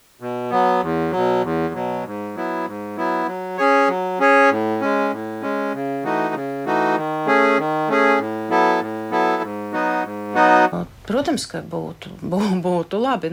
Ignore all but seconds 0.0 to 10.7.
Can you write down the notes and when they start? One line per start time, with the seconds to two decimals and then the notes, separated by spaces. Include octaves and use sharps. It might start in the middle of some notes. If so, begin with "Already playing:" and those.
0.20 B2
0.50 F#3 B3
0.81 E2
1.11 B2 F#3
1.42 E2
1.74 B2 F#3
2.05 G#2
2.35 F#3 B3 E4
2.66 G#2
2.97 F#3 B3 E4
3.27 F#3
3.58 C#4 G#4 C#5
3.88 F#3
4.20 C#4 G#4 C#5
4.50 A2
4.81 G#3 C#4
5.12 A2
5.42 G#3 C#4
5.73 C#3
6.03 E3 A3 D#4 F#4
6.34 C#3
6.66 E3 A3 D#4 F#4
6.96 D#3
7.26 A3 C#4 G#4
7.58 D#3
7.89 A3 C#4 G#4
8.18 A2
8.49 F#3 B3 E4 A4
8.80 A2
9.11 F#3 B3 E4 A4
9.42 G#2
9.72 F#3 B3 D#4 F#4
10.04 G#2
10.35 F#3 B3 D#4 F#4